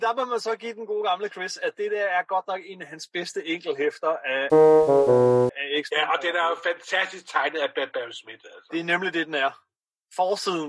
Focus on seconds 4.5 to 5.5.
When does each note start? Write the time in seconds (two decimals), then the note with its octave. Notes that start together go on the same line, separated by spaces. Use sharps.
4.52 D#3
4.88 C#3
5.07 B2